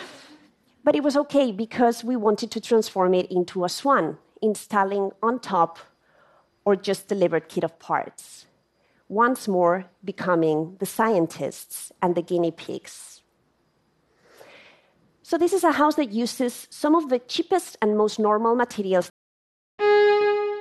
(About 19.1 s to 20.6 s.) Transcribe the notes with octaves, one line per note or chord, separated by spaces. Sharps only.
G#4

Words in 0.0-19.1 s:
But it was okay because we wanted to transform it into a swan, installing on top or just delivered kit of parts. Once more, becoming the scientists and the guinea pigs. So, this is a house that uses some of the cheapest and most normal materials